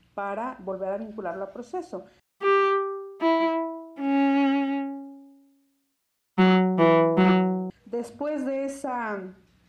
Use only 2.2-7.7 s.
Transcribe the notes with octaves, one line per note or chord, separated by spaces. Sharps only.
G4
E4
C#4
F#3
E3
F#3